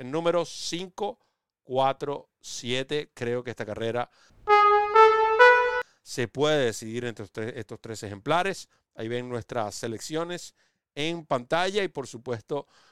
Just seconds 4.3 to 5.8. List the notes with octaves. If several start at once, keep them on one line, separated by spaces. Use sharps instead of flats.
G#4
A4
B4